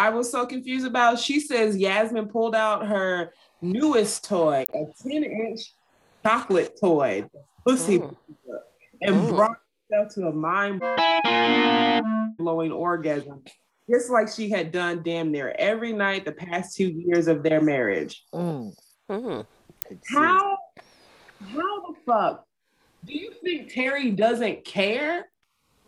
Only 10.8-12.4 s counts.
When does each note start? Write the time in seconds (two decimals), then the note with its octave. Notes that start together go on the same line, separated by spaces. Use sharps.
10.81 A#3 E4 C5
10.98 E4 G#5
11.25 A#3 F4
11.46 B3 D4
12.02 A3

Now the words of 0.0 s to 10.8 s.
I was so confused about. She says Yasmin pulled out her newest toy, a 10 inch chocolate toy, pussy, Mm. and Mm. brought herself to a mind